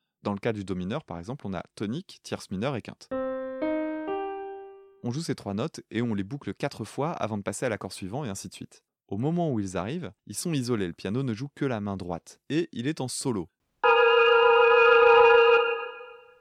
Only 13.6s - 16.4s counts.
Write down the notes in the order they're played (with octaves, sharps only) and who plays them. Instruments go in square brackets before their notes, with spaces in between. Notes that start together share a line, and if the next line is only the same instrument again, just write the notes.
[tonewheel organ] A#4 B4 G#5 D#6 F6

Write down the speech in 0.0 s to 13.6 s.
Dans le cas du Do mineur, par exemple, on a tonique, tierce mineure et quinte. On joue ces trois notes et on les boucle quatre fois avant de passer à l'accord suivant et ainsi de suite. Au moment où ils arrivent, ils sont isolés, le piano ne joue que la main droite, et il est en solo.